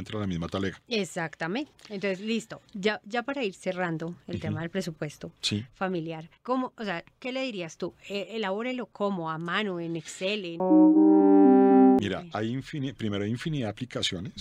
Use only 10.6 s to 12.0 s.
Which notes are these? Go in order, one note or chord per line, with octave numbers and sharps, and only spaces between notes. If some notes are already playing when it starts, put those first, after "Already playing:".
Already playing: F#3
D#4
G3 D#4
D4
C4
C4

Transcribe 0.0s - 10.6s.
entra en la misma talega. Exactamente. Entonces, listo. Ya, ya para ir cerrando el tema del presupuesto Sí. familiar, ¿cómo, o sea, qué le dirías tú? Eh, elabórelo como, a mano, en Excel, en...